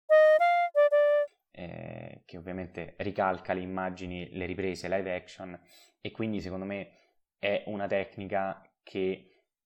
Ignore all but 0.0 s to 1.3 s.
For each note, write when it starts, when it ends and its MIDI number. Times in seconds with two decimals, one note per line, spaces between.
0.10 0.37 75
0.40 0.65 77
0.75 0.87 74
0.91 1.22 74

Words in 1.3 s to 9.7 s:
eh, che ovviamente ricalca le immagini, le riprese live action. E quindi secondo me è una tecnica che